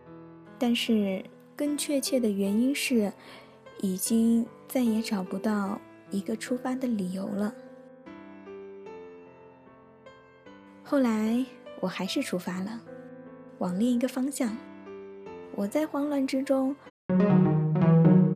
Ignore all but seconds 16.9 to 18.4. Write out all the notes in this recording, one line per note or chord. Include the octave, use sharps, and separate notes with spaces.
F#3
G#3
D#3 F#3
D#3
F#3
E3
D#3 F#3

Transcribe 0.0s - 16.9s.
但是更确切的原因是，已经再也找不到一个出发的理由了。后来我还是出发了，往另一个方向。我在慌乱之中